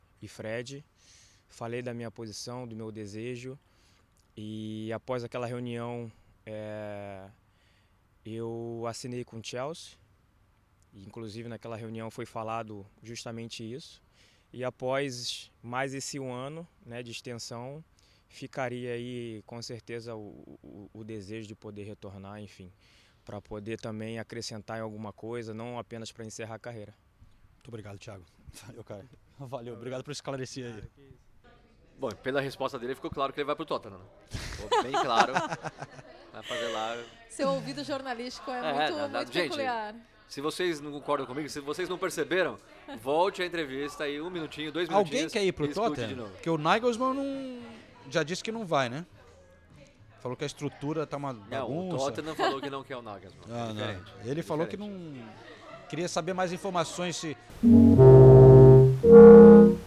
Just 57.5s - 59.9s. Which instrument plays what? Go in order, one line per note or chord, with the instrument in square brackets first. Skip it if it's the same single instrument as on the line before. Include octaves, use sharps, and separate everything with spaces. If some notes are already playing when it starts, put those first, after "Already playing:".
[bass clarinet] F#2 [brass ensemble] G#3 A#3
[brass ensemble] A#1 [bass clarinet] C3
[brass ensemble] F2 A#4 [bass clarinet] G#3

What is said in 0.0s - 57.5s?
e Fred. Falei da minha posição, do meu desejo e após aquela reunião é, eu assinei com o Chelsea Inclusive naquela reunião foi falado justamente isso. E após mais esse um ano né, de extensão, ficaria aí com certeza o, o, o desejo de poder retornar, enfim, para poder também acrescentar em alguma coisa, não apenas para encerrar a carreira. Muito obrigado, Thiago. Valeu, cara. Valeu, obrigado por esclarecer aí. Bom, pela resposta dele ficou claro que ele vai pro Tottenham. Né? Ficou bem claro. Vai fazer lá. Seu ouvido jornalístico é, é muito, não, muito gente, peculiar. Se vocês não concordam comigo, se vocês não perceberam, volte a entrevista aí um minutinho, dois minutinhos. Alguém quer ir pro Tottenham? Porque o Nagelsmann não... já disse que não vai, né? Falou que a estrutura tá uma bagunça. Não, o Tottenham falou que não quer o Nagelsmann. Ah, não. Ele falou que não... Queria saber mais informações se